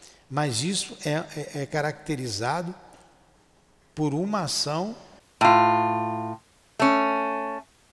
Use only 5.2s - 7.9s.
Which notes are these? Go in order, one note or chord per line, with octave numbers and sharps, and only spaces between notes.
A2 F4
A3 C#4